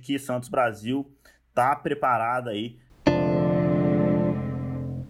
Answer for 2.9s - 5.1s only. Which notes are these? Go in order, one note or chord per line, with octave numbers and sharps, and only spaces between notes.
F1 D3 F3 G#3 C4 D4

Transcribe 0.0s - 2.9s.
que Santos Brasil está preparada aí